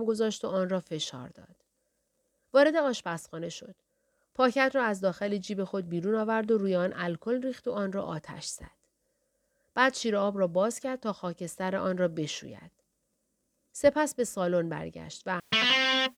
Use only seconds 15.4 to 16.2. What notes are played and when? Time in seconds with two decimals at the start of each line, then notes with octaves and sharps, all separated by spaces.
15.53 A3
15.62 B3
15.70 C4